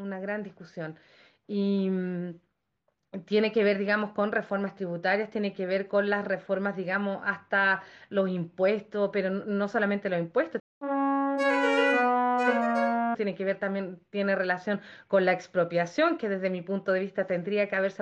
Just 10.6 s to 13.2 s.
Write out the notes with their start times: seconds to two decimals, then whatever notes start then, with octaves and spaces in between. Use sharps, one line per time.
10.82 C#4
11.37 C#4 C#5
11.50 B4
11.64 A#4
11.77 B4
11.92 B3
12.37 B4
12.47 A#3 C#5
12.60 D#5
12.74 C#5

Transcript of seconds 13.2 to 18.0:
tiene que ver también, tiene relación con la expropiación, que desde mi punto de vista tendría que haberse